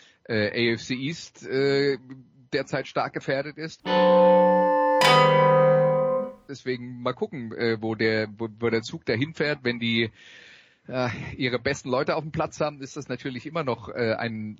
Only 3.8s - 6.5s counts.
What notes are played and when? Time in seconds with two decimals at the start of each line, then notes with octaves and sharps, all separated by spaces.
3.86 F#3 D4 A4 B4 C5
5.01 D#3 G3 G#3 B3 B5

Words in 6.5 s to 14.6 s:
Deswegen mal gucken, äh, wo der wo, wo der Zug dahin fährt, wenn die äh, ihre besten Leute auf dem Platz haben, ist das natürlich immer noch äh, ein